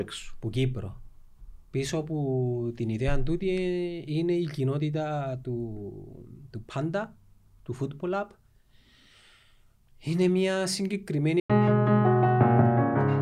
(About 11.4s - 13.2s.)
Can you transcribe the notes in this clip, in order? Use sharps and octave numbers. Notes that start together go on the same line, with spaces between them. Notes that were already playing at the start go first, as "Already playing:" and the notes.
B2 G#3
G#3
G#3
F#4
F#4
A#2
A#2
C#4
G#2 C#3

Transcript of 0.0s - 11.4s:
έξω; Που Κύπρο. Πίσω από την ιδέα τούτη είναι η κοινότητα του, του Panda, του Football App. Είναι μια συγκεκριμένη